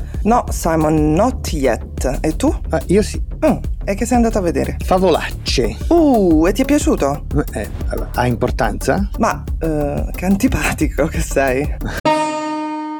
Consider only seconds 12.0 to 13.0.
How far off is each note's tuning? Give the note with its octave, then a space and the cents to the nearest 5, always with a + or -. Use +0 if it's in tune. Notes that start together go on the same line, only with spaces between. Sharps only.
D#4 -25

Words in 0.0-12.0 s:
No, Simon, not yet. E tu? Ah, io sì. Oh, e che sei andato a vedere? Favolacce. Uh, e ti è piaciuto? Eh, ha importanza? Ma, uh, che antipatico che sei.